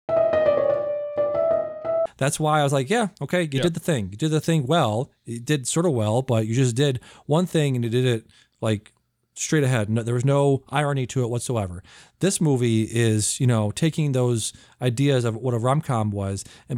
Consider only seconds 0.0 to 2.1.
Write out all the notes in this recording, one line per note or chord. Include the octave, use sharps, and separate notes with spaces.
E5
D#5
D#5
D5
C#5
D5
D5
E5
D#5
E5